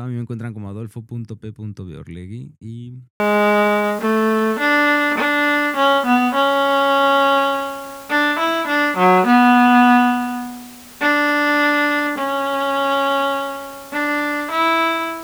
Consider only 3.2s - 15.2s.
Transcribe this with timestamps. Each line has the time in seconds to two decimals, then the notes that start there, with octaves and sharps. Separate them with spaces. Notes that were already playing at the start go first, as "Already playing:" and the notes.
Already playing: G#3
4.01 A3
4.59 D4
5.18 D4
5.76 C#4
6.06 B3
6.35 C#4
8.10 D4
8.39 E4
8.67 D4
8.97 F#3
9.26 B3
11.01 D4
12.18 C#4
13.93 D4
14.51 E4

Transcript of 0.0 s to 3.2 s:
A mí me encuentran como adolfo.p.beorlegui y